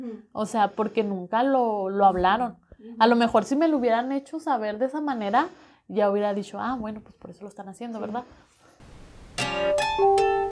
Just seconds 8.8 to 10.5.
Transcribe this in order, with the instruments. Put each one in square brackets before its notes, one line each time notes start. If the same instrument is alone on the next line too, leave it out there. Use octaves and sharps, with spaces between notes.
[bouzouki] F3 G3 C#4
G#5 A5
[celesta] G4 G5
[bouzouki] A4